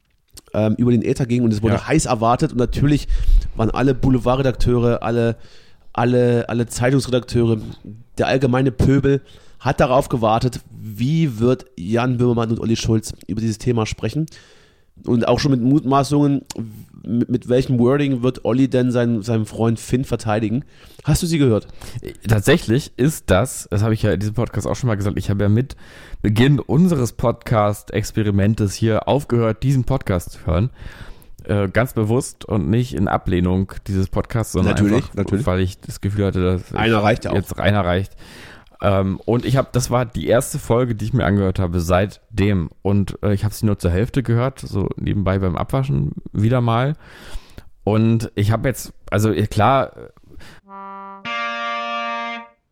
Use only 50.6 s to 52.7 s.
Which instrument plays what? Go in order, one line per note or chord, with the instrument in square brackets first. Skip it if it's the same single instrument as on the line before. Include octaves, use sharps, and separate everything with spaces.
[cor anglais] G3
[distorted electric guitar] A#3 [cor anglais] D5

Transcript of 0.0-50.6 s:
ähm, über den Äther ging und es wurde Ja. heiß erwartet und natürlich waren alle Boulevardredakteure, alle, alle, alle Zeitungsredakteure, der allgemeine Pöbel hat darauf gewartet, wie wird Jan Böhmermann und Olli Schulz über dieses Thema sprechen. Und auch schon mit Mutmaßungen, mit, mit welchem Wording wird Olli denn seinen, seinen Freund Finn verteidigen. Hast du sie gehört? Tatsächlich ist das, das habe ich ja in diesem Podcast auch schon mal gesagt, ich habe ja mit Beginn unseres Podcast-Experimentes hier aufgehört, diesen Podcast zu hören. Äh, ganz bewusst und nicht in Ablehnung dieses Podcasts, sondern Natürlich, einfach, natürlich. weil ich das Gefühl hatte, dass Einer reicht ja auch. jetzt einer reicht. Ähm, und ich habe, das war die erste Folge, die ich mir angehört habe seitdem. Und äh, ich habe sie nur zur Hälfte gehört, so nebenbei beim Abwaschen wieder mal. Und ich habe jetzt, also äh, klar, äh,